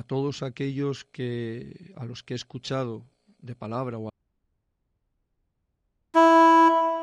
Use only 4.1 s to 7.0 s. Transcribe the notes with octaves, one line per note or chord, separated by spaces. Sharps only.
E4